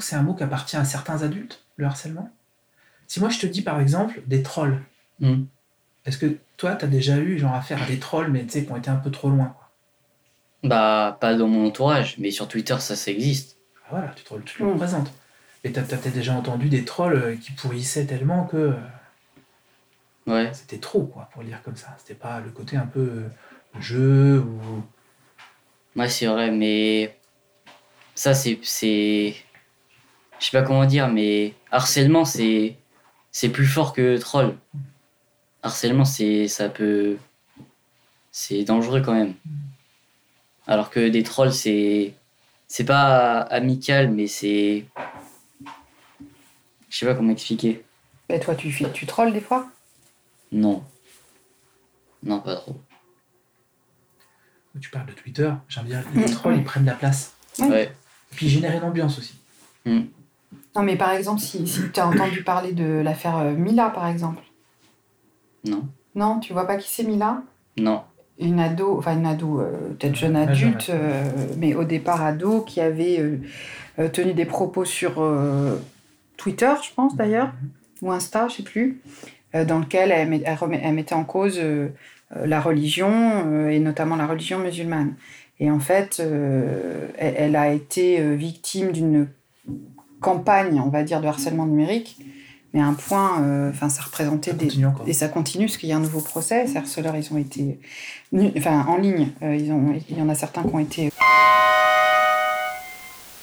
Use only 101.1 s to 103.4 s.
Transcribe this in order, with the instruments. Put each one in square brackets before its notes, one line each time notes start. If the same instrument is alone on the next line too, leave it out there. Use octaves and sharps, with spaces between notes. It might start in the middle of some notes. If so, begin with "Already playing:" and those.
[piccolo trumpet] D#5 [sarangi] F#5 [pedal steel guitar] C6